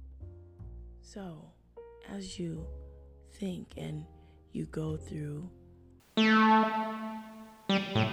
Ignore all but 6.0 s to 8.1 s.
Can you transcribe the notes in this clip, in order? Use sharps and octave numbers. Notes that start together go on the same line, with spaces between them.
A3
G3
A2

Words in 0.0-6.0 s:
So, as you think and you go through